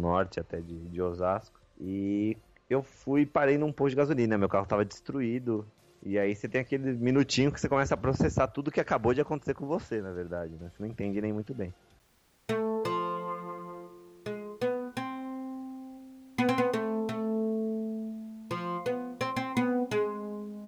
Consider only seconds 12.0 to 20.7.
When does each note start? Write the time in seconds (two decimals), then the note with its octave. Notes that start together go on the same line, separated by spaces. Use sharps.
12.49 A3
12.85 F3
14.26 G#3
14.61 B3
14.97 C4
16.38 B3
16.49 C4
16.58 B3
16.73 A3
17.09 A3
18.51 F3
18.86 B3
19.21 C4
19.36 C4
19.57 B3
19.91 G#3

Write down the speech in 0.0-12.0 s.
norte até de, de Osasco. E eu fui e parei num posto de gasolina, meu carro estava destruído. E aí você tem aquele minutinho que você começa a processar tudo que acabou de acontecer com você, na verdade, né? Você não entende nem muito bem.